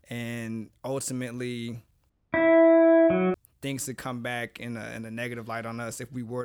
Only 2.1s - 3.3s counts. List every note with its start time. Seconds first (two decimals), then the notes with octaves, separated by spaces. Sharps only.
2.34 E4
3.10 F#3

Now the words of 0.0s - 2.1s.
And ultimately,